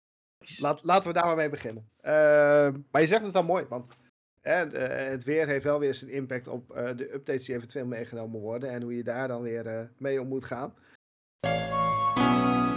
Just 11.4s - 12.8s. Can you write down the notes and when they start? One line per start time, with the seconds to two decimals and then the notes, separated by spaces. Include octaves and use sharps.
11.44 A1 C#5 F5
11.72 C#6
12.16 B1 F#3 B3 C#4 E4 D#6